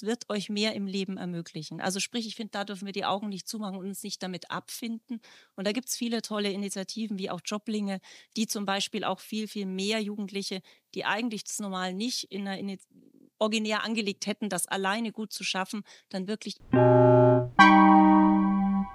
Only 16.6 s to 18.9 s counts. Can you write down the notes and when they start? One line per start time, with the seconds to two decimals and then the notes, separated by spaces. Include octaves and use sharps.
16.73 B2 C4 G4 G#5
17.59 G3 D#4 G5 B5 C#6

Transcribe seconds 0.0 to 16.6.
wird euch mehr im Leben ermöglichen. Also sprich, ich finde, da dürfen wir die Augen nicht zumachen und uns nicht damit abfinden. Und da gibt's viele tolle Initiativen, wie auch Joblinge, die zum Beispiel auch viel, viel mehr Jugendliche, die eigentlich das normal nicht in einer originär angelegt hätten, das alleine gut zu schaffen, dann wirklich